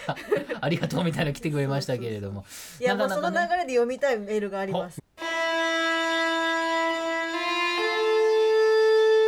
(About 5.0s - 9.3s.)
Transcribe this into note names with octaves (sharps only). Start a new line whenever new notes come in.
E4
E4
F4
A4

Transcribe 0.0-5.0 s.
あありがとうみたいなの来てくれましたけれども。いやもうその流ねれで読みたいメールがあります。